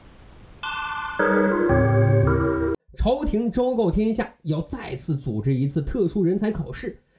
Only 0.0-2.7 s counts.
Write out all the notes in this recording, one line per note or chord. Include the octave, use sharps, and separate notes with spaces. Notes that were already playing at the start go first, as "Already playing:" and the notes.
A5 C6 D6 F#6
G3 D#4 G#4 A#4 B4 C#5
F4
D#2 A2 C#3 C4 G4 C#5
E4 G4 A#4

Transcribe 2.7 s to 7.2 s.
朝廷昭告天下，要再次组织一次特殊人才考试。